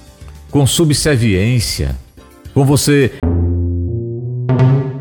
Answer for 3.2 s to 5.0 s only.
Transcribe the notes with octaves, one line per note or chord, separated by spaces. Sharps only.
E2
F2
A#2
B2
C3
B2
C3
C#3